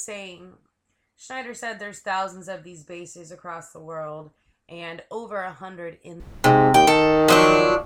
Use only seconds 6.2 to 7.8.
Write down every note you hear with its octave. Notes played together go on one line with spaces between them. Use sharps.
G#2 C3
D#2 G5
D#3 A4
F3 F#3 D4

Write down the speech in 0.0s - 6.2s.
saying, Schneider said there's thousands of these bases across the world and over a hundred in